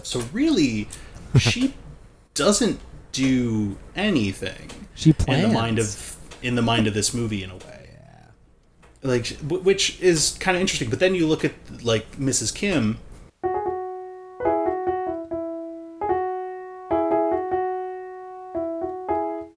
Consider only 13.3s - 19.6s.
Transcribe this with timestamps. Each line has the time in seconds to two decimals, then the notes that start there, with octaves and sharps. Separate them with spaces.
13.44 F#4
13.54 G#4
13.66 F#4
14.40 B4
14.45 E4 G#4
14.66 F#4
14.87 F#4
15.07 E4
15.31 E4
16.01 G#4
16.09 F#4
16.91 E4 G#4
17.11 E4 G#4
17.31 F#4
17.51 F#4
18.55 E4
18.81 F#4
19.09 E4 G#4